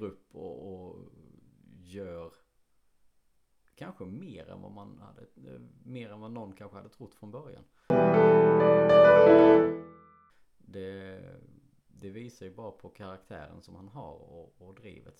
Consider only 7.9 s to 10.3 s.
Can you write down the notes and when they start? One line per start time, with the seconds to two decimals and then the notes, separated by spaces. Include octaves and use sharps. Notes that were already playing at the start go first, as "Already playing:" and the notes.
Already playing: E1 E2 E3 G3 B4
8.14 A4
8.60 D5
8.89 D5
9.04 B4
9.16 A4
9.26 E4
9.39 A4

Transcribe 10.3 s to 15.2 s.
Det det visar ju bara på karaktären som han har och, och drivet